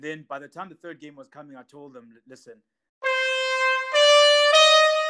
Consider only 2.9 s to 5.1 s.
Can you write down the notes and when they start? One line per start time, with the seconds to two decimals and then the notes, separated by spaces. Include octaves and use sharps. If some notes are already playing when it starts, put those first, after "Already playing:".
3.04 C5
3.94 D5
4.53 D#5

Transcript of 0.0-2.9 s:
then by the time the third game was coming, I told them, listen,